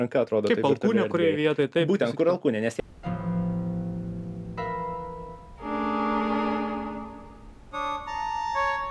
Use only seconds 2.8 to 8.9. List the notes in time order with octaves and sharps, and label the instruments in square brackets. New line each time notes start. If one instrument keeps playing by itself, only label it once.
[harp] A1 F3 B3 F5
A#4 B4 E5 F5 B5
[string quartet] A3 C#4 D4 G#4 A#4
[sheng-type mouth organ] D4 C#5 D#6
A5 A#5
[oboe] C#5